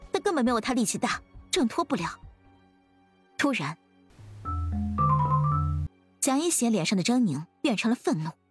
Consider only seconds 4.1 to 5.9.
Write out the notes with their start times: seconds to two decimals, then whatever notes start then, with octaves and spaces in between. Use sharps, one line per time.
4.19 G#2
4.45 E2 E6
4.72 G#3
4.98 D3 D6
5.09 C6
5.19 B5
5.25 D3
5.31 C6
5.44 D6
5.52 E2 E6